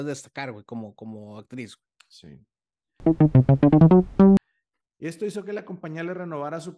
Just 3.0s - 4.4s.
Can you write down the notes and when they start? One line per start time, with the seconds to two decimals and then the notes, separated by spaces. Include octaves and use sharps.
3.06 E3
3.20 D#3
3.35 C3
3.49 C#3
3.63 D3
3.72 D#3
3.81 E3
3.91 F#3
4.19 G3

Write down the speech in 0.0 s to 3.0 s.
destacar, güey, como, como actriz. Sí.